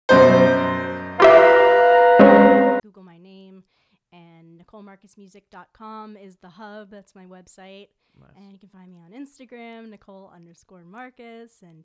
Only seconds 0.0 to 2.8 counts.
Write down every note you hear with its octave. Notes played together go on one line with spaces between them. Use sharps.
F#2 B2 C5
F4 G4 B4 E5 F5 A#5
G#3 C4 C#4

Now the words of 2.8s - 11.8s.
Google my name. And NicoleMarcusMusic.com is the hub. That's my website. Nice. And you can find me on Instagram, Nicole underscore Marcus, and